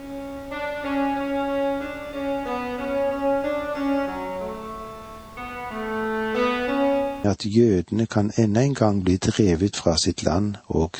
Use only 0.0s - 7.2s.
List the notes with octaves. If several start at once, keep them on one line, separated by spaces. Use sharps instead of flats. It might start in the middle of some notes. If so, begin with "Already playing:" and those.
Already playing: C#4
D4
C#4
C#4
D4
C#4
B3
C#4
C#4
D4
C#4
F#3
A3
B3
A3
B3
C#4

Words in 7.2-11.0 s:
at jødene kan enda en gang bli drevet fra sitt land og